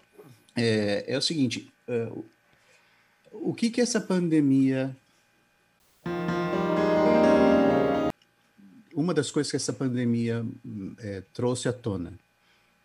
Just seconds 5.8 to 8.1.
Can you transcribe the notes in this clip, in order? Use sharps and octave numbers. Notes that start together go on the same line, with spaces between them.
D#3 F3
F3
D#3
G3
D#4
G#3
G3 G#3
A#3
C4
C#4
D#2
D#4
C#3
C#4
C#3 D#4